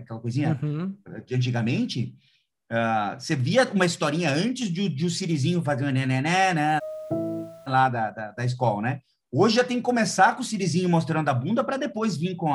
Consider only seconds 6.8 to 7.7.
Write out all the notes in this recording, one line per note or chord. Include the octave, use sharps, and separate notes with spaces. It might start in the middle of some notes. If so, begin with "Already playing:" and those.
Already playing: D#5
A2 E3 E5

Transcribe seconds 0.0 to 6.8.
Aquela coisinha uhum. de antigamente. Uh, você via uma historinha antes de, de o Sirizinho fazer um nenené, né?